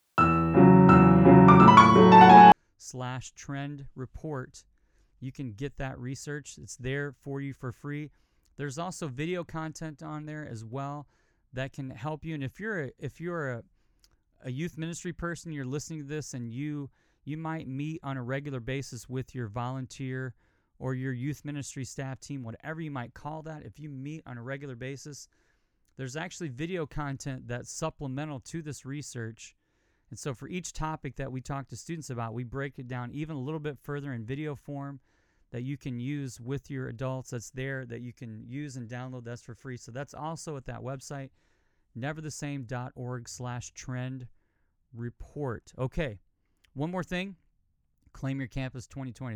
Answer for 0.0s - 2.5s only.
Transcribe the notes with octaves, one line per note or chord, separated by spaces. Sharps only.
E2 E6
C#3 F#3
E2 E6
C#3 F#3
D6
A2 E6
B5
C#6
F#3 A3
A5
F#5
A2 G#5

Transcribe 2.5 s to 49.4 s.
slash trend report, you can get that research. It's there for you for free. There's also video content on there as well that can help you. And if you're a, if you're a, a youth ministry person, you're listening to this, and you you might meet on a regular basis with your volunteer or your youth ministry staff team, whatever you might call that. If you meet on a regular basis, there's actually video content that's supplemental to this research. And so for each topic that we talk to students about, we break it down even a little bit further in video form that you can use with your adults that's there that you can use and download that's for free. So that's also at that website, neverthesame.org slash trend report. Okay, one more thing. Claim Your Campus 2020.